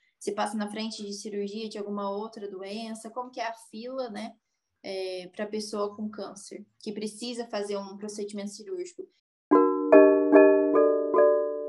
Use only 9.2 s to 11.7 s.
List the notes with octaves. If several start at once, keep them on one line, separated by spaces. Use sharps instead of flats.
D4 F#4 A#4
D4 G4 A#4 D#5 A5
D4 G4 A#4 D#5 A5
F#4 A4 D5
F#4 A4 D5